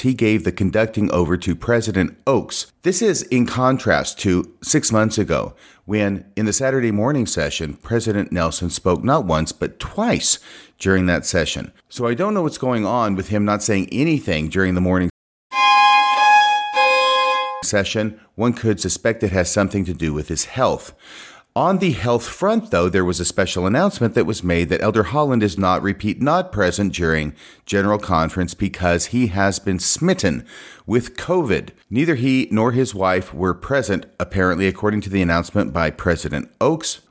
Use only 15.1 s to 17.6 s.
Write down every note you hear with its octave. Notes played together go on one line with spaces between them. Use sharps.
G#5 C6
G#5
C5 G#5